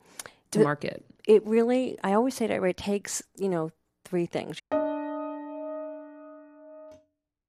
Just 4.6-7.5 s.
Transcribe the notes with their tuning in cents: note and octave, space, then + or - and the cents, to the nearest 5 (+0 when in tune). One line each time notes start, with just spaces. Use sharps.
D4 +0 D#5 +0